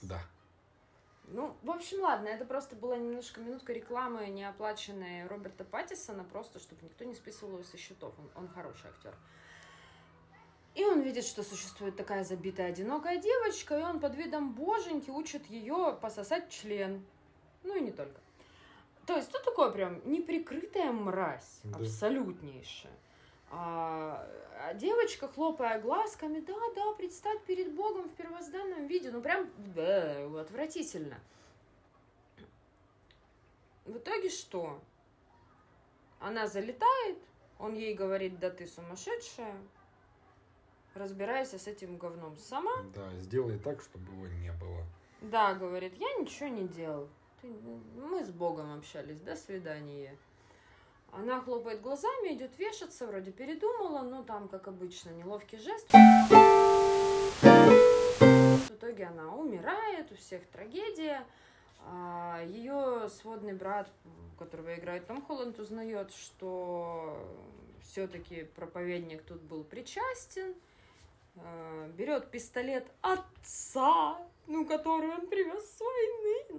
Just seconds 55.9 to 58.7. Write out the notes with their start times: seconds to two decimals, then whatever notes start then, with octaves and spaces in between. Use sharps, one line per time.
55.94 A3 E5 F#5 G5
56.30 G4 A4 F5 A5
57.42 C#3 G3 A#3 D#4 F4 D5
57.67 A4 B4
58.21 C3 A#4 C5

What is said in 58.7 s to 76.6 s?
В итоге она умирает, у всех трагедия. Ее сводный брат, которого играет Том Холланд, узнает, что все-таки проповедник тут был причастен. А, Берет пистолет отца, ну, который он привез с войны.